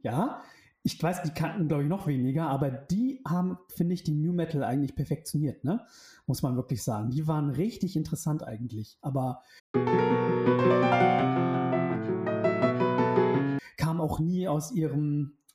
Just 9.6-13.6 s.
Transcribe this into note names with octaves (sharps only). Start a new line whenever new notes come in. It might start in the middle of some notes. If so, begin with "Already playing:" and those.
B2 G#4
A4
F#3
A#4
B2
F#3
B2 B4
C5
F#3
D5
B2 G5
F5
F#3 F#5
C3 F#5
F3
C3 F#5
F3 E5
A2
F#3
A2 D#5
F#3 E5
B2 E5
F#3 B4
B2 A4
F#3 G#4
C#3